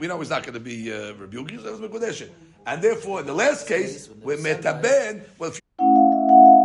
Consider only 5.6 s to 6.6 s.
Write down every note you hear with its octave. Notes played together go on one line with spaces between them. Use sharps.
A3 C#4 E4 F#5
F5
E5
F#5
F5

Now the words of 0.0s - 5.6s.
we know he's not going to be uh, rebuking. So it was Mikodesh. And therefore, in the last case, Case, when the where son dies, metaben, well, if